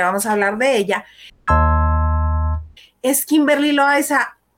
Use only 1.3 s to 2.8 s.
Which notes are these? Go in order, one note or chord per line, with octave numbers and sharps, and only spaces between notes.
D#2 D#5 A5 C6 E6 G#6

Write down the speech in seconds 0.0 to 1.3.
vamos a hablar de ella,